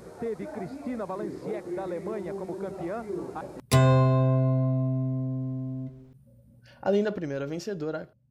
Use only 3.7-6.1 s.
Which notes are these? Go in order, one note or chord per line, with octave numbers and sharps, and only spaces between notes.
C3 C5